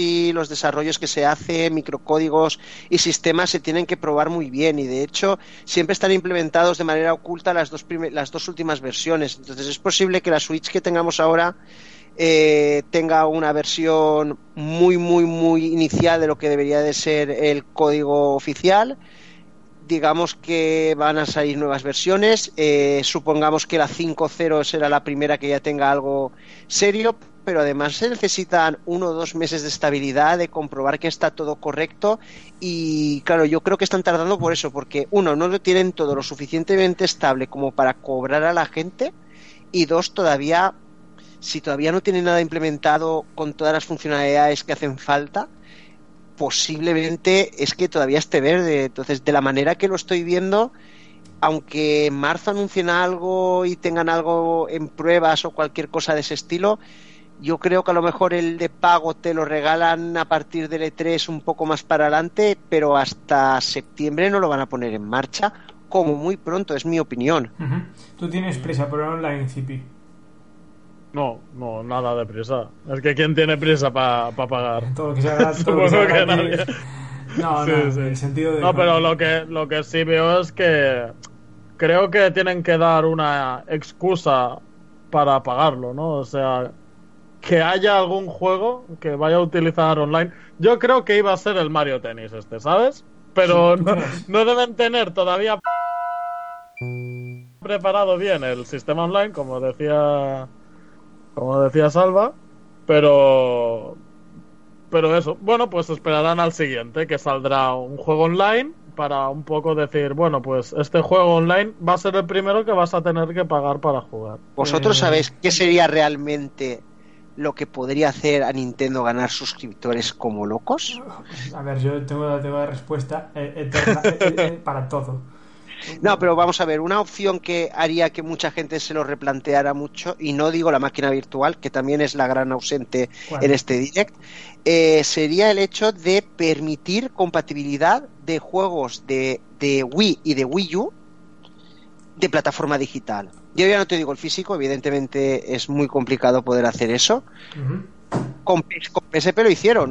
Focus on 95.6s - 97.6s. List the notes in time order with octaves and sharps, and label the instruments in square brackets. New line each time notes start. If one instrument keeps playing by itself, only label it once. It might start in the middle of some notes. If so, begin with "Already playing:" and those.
[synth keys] F5 B5 E6 F#6
B2 D7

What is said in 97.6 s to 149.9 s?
preparado bien el sistema online, como decía como decía Salva, pero pero eso, bueno, pues esperarán al siguiente, que saldrá un juego online para un poco decir, bueno, pues este juego online va a ser el primero que vas a tener que pagar para jugar. ¿Vosotros Eh, sabéis qué sería realmente lo que podría hacer a Nintendo ganar suscriptores como locos? A ver, yo tengo, tengo la respuesta eh, eterna eh, eh, para todo. No, pero vamos a ver, una opción que haría que mucha gente se lo replanteara mucho, y no digo la máquina virtual, que también es la gran ausente en este direct, eh, sería el hecho de permitir compatibilidad de juegos de, de Wii y de Wii U de plataforma digital. Yo ya no te digo el físico, evidentemente es muy complicado poder hacer eso. Con, P- con PSP lo hicieron,